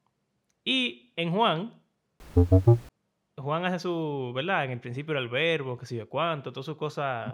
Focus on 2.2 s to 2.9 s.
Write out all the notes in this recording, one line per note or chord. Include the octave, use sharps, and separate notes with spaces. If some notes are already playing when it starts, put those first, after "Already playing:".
F2
F#2
A#2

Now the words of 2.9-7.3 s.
Juan hace su, ¿verdad? En el principio era el verbo, que sé yo cuánto, todas sus cosas.